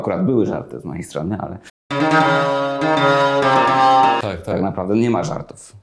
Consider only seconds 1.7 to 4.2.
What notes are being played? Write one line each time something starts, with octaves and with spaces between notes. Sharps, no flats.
C#3
D#3
D#3
C#3
D#3
C#3
C3
A#2
C3
A#2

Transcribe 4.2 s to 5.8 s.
tak, tak. naprawdę nie ma żartów